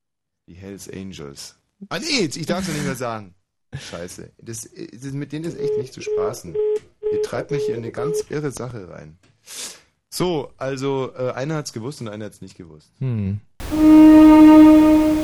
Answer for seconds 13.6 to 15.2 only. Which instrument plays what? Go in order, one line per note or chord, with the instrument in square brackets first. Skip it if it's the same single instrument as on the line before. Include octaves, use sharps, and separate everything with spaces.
[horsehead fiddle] D#4